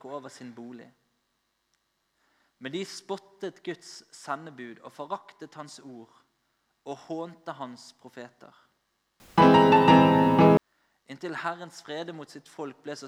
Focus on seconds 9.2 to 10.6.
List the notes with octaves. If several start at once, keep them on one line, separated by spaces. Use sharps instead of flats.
E3 G#3 C4 B5
A#5
A5
E3 G#3 C4 A#5
E3 G#3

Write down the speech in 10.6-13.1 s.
Inntil Herrens frede mot sitt folk ble så